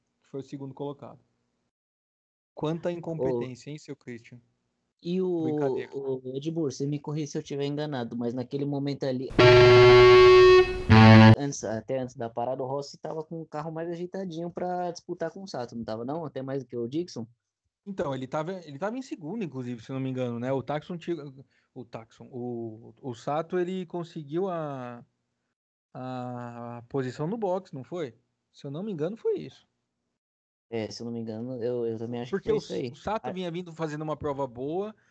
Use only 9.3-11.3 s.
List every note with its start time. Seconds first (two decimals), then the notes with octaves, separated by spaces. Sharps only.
9.40 F#4 D#5
10.90 A2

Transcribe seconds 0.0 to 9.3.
que foi o segundo colocado. Quanta incompetência, hein, seu Christian? E o, o Edmur, você me corrija se eu estiver enganado, mas naquele momento ali,